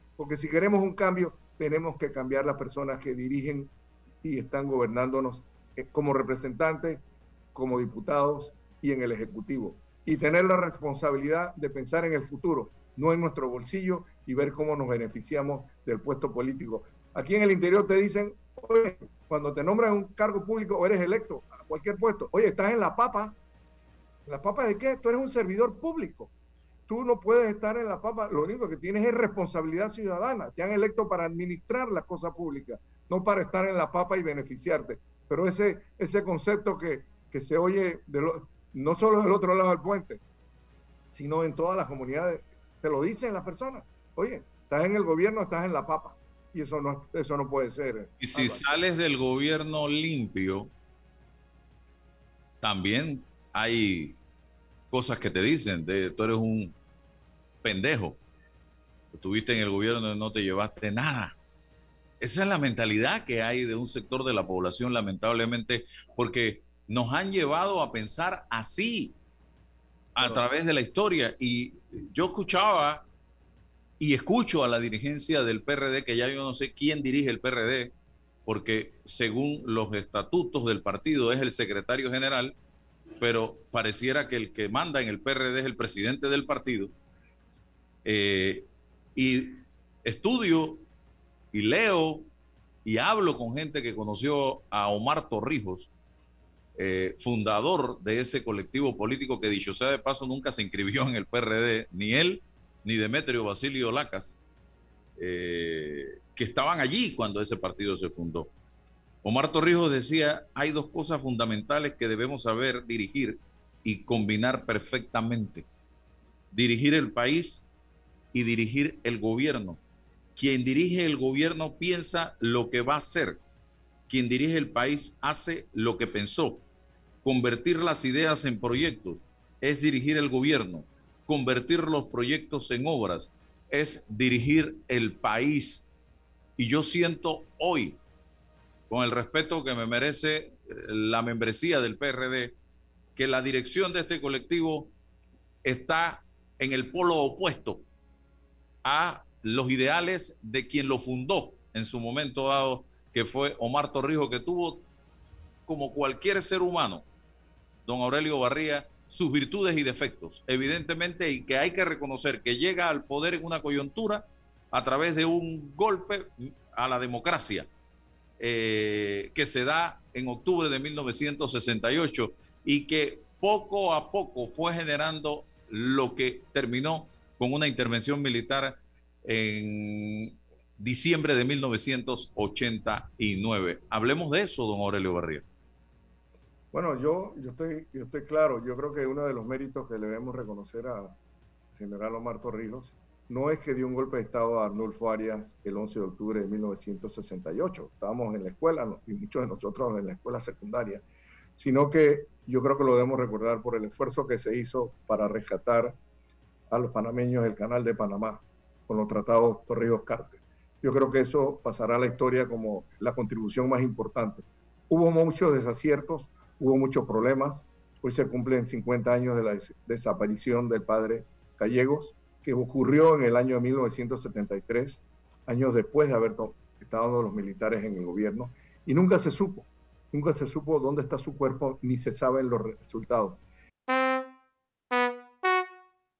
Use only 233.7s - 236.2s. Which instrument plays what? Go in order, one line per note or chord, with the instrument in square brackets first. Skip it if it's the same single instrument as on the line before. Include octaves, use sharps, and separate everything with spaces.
[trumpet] C4
B3
F#4